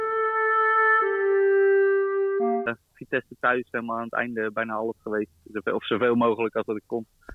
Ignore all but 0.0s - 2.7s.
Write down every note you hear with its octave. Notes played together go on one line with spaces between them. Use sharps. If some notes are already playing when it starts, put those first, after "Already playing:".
Already playing: A4
G4
A#3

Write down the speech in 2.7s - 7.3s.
Vitesse thuis helemaal aan het einde bijna alles geweest. Zoveel, of zoveel mogelijk als dat ik kon.